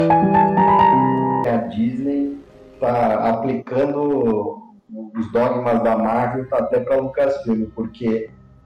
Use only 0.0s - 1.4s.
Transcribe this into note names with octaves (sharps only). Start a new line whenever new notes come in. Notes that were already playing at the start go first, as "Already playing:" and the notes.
Already playing: E3 D5
G#5
G3
A5
G3 A#5
B5
A#5
C3